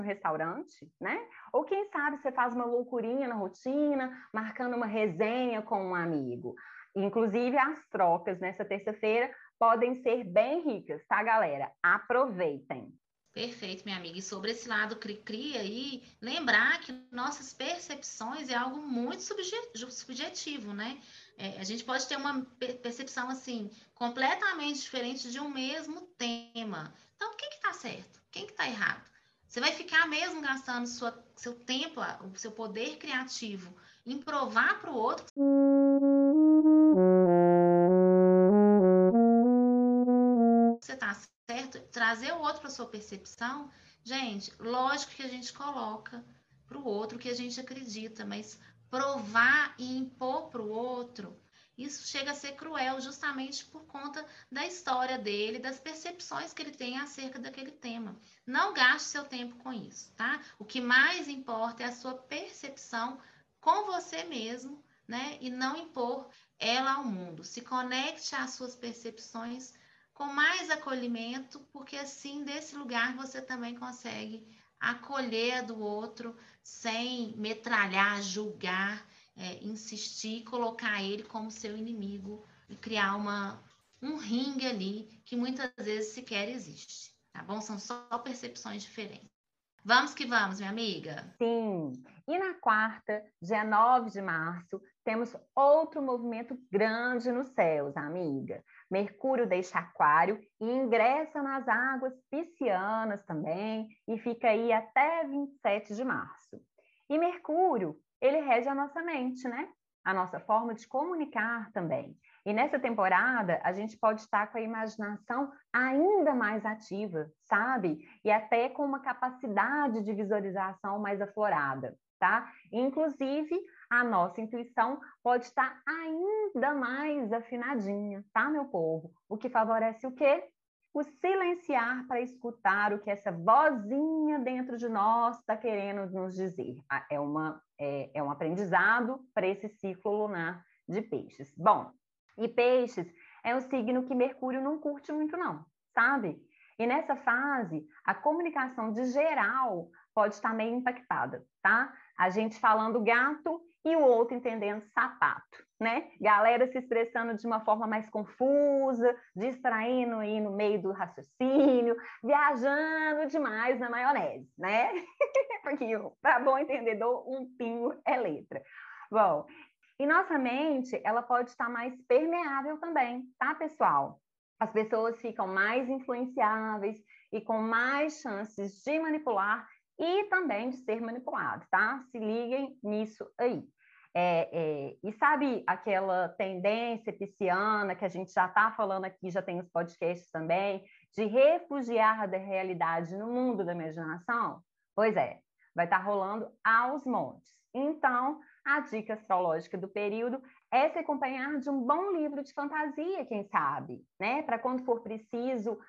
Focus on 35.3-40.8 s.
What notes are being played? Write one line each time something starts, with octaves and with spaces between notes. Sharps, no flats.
C#4
C#4
D#4
D#4
F#3
F3
F#3
G#3
F#3
A#3
B3
B3
A#3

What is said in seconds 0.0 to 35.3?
no restaurante, né? Ou quem sabe você faz uma loucurinha na rotina, marcando uma resenha com um amigo. Inclusive, as trocas nessa terça-feira podem ser bem ricas, tá, galera? Aproveitem! Perfeito, minha amiga. E sobre esse lado cri-cri aí, lembrar que nossas percepções é algo muito subjetivo, né? É, a gente pode ter uma percepção, assim, completamente diferente de um mesmo tema. Então, o que está certo? Quem que está errado? Você vai ficar mesmo gastando sua, seu tempo, o seu poder criativo em provar para o outro que